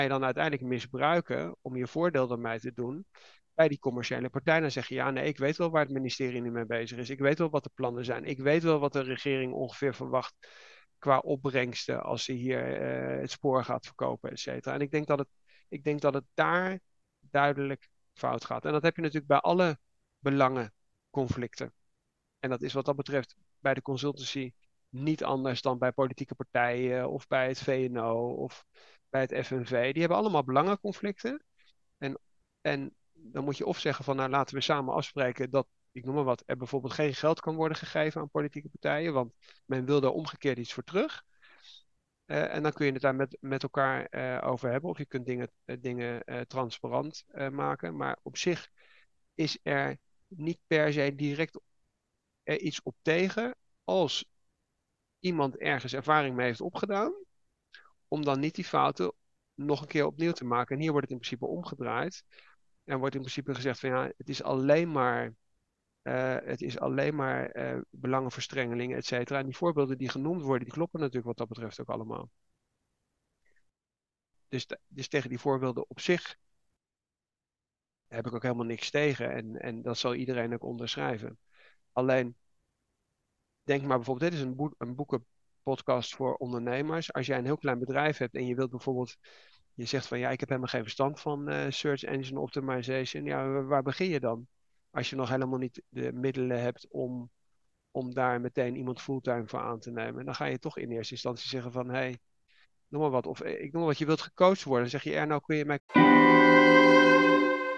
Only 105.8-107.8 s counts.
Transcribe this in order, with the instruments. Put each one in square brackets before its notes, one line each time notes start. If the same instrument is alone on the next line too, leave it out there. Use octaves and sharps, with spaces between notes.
[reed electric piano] E3 B3 [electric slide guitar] D4 F#4 G4 [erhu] C5 [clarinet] B5